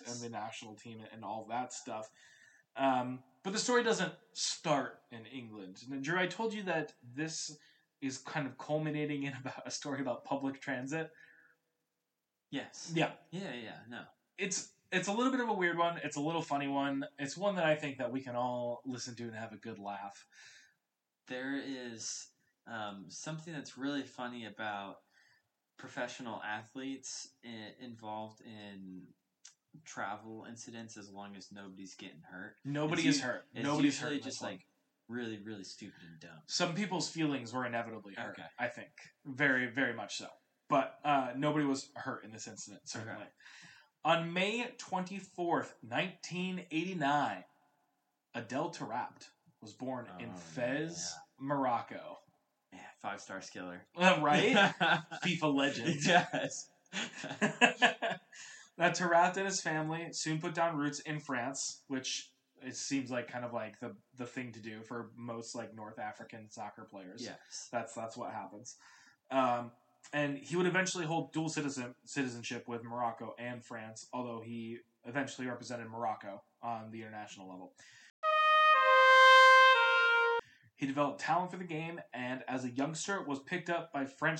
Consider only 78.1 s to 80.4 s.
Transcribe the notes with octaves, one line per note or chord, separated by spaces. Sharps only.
D#5
C5
A#4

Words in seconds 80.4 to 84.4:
He developed talent for the game, and as a youngster, was picked up by French